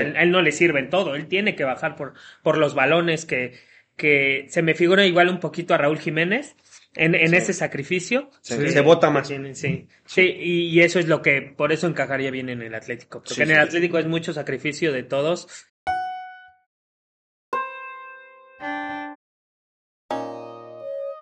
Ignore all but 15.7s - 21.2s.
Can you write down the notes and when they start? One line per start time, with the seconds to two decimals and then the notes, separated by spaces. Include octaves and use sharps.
15.87 F#5
17.53 C5
18.61 D4 G5
20.11 A#2 C#4 D#4 D#5
20.80 C#5